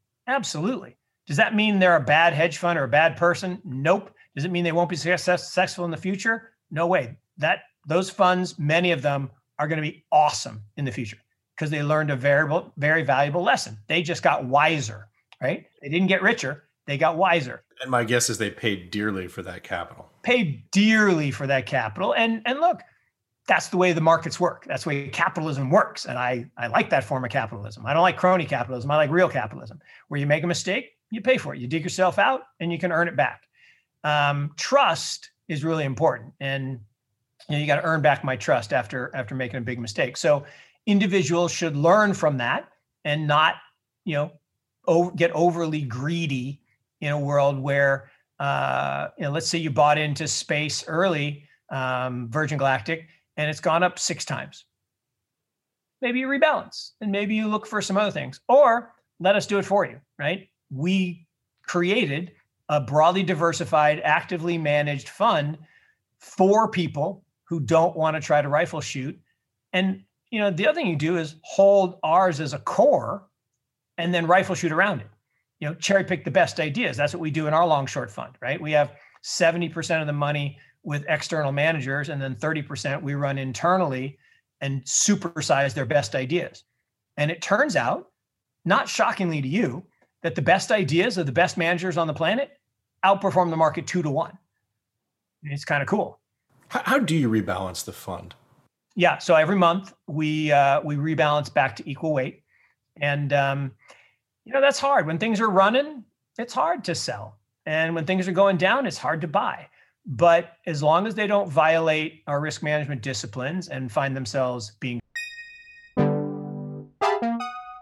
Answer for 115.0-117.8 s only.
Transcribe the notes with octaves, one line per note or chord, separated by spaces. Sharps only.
A#6 D#7
D3 G3 B3
G4 G#4 E5 F5 A5 B5
A#3
F#5 D#6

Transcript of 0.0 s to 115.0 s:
Absolutely. Does that mean they're a bad hedge fund or a bad person? Nope. Does it mean they won't be successful in the future? No way. That those funds, many of them are going to be awesome in the future because they learned a variable, very valuable lesson. They just got wiser, right? They didn't get richer, they got wiser. And my guess is they paid dearly for that capital. Paid dearly for that capital. And and look, that's the way the markets work. That's the way capitalism works. And I, I like that form of capitalism. I don't like crony capitalism. I like real capitalism, where you make a mistake, you pay for it. You dig yourself out and you can earn it back. Um, trust is really important. And you know you got to earn back my trust after after making a big mistake so individuals should learn from that and not you know get overly greedy in a world where uh, you know let's say you bought into space early um, virgin galactic and it's gone up six times maybe you rebalance and maybe you look for some other things or let us do it for you right we created a broadly diversified actively managed fund for people who don't want to try to rifle shoot. And you know, the other thing you do is hold ours as a core and then rifle shoot around it. You know, cherry pick the best ideas. That's what we do in our long short fund, right? We have 70% of the money with external managers and then 30% we run internally and supersize their best ideas. And it turns out, not shockingly to you, that the best ideas of the best managers on the planet outperform the market two to one. It's kind of cool. How, how do you rebalance the fund? Yeah, so every month we uh, we rebalance back to equal weight, and um, you know that's hard. When things are running, it's hard to sell, and when things are going down, it's hard to buy. But as long as they don't violate our risk management disciplines and find themselves being